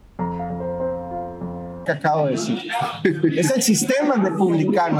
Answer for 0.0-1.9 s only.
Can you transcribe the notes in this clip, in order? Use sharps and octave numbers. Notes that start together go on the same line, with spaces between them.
F2 A#5
F5
F2
C5
C4 C5
F4
F2